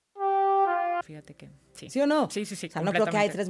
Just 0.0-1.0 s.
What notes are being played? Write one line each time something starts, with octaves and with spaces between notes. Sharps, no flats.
G4
F4